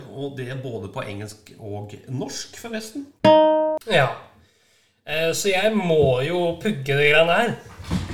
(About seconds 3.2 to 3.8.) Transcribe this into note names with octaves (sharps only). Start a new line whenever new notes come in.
D#4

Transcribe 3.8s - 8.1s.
Ja. Eh, så jeg må jo pugge det greiene her.